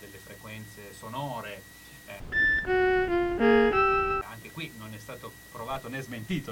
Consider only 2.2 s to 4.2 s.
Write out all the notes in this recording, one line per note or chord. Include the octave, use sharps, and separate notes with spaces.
A6
F#4
F4
A#3 G#4
G4 E6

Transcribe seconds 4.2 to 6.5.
anche qui non è stato provato né smentito